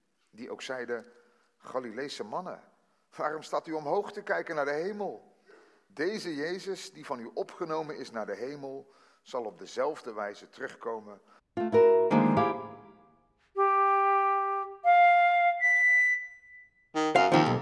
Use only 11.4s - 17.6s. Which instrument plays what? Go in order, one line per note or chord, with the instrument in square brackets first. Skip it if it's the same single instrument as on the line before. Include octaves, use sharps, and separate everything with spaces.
[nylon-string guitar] A3 F4
E4 F#4 A#4
D3 D#3 F3 G#3 A#3
E4 G4 G#4 D5 F5
[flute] G4
F5
B6
[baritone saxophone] D#3
[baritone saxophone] F#2 [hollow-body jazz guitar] F5
[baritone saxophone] D#2 [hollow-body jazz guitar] D#3 F3
[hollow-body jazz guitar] B1